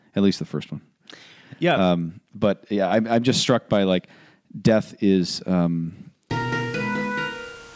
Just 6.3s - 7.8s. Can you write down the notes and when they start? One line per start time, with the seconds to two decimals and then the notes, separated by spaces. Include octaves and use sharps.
6.31 B2 A#4
6.52 A#4
6.74 G#3 B3 B4
6.95 B4
7.17 A#4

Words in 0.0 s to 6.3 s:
At least the first one. Yeah. Um, but yeah, I'm, I'm just struck by like death is um,